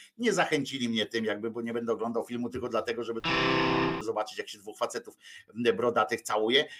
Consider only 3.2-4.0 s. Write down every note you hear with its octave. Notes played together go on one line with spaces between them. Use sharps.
C3 E3